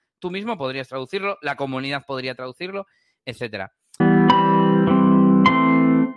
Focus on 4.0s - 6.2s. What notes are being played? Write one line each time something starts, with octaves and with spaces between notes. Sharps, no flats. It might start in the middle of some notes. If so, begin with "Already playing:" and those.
Already playing: E3 G3 B3
E3 G3 C4 B5
E3 G3 C4
E3 A3 C4 C6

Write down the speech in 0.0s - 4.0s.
tú mismo podrías traducirlo, la comunidad podría traducirlo, etcétera.